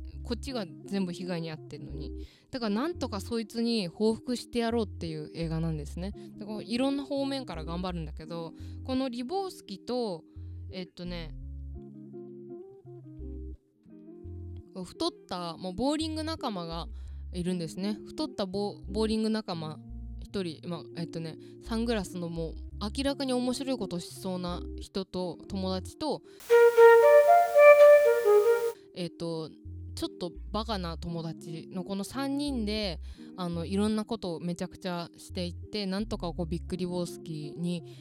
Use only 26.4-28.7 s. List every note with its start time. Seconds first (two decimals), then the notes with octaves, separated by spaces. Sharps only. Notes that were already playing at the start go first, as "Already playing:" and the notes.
26.50 A#4
26.76 A#4
27.03 D5
27.27 F5
27.54 D5
27.79 D5
28.05 A#4
28.24 G#4
28.44 A#4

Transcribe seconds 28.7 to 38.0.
えっと ちょっとバカな友達のこの3人で あのいろんなことをめちゃくちゃしていってなんとかこうビッグリボースキーに